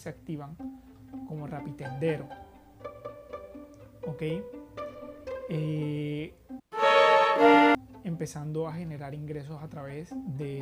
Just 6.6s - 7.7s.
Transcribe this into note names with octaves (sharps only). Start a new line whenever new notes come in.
A4 A#4 C#5 D#5
D4 A#4 F5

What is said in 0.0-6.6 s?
se activan como Rappi tendero. ¿Ok? Eh,